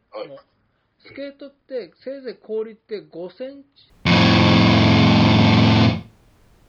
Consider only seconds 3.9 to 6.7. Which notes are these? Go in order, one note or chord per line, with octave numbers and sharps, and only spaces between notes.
F2 A2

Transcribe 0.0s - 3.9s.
はいもう スケートって、せいぜい氷って5センチ